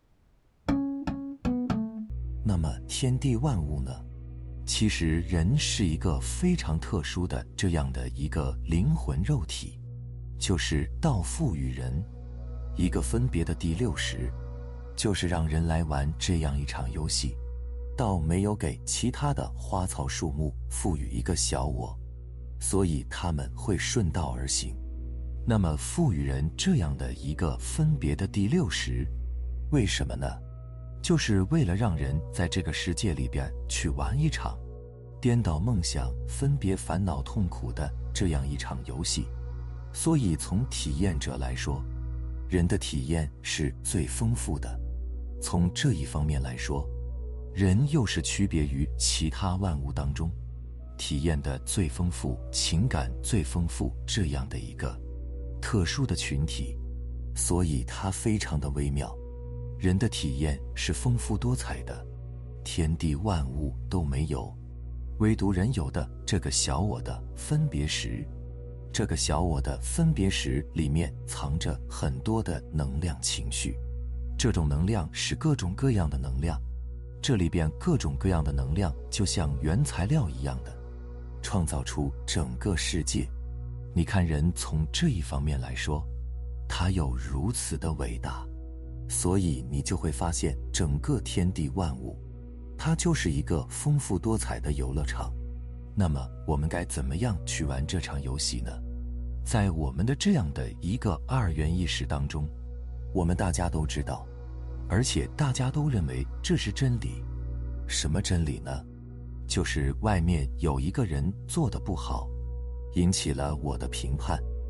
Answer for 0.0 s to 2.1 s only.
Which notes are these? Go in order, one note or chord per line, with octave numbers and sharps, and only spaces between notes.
C#4
C#4
B3
A3